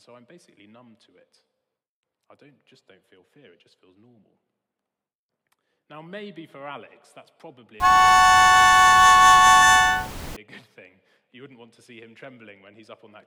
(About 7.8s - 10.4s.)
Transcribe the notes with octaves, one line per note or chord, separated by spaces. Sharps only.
F#5 A5 C#6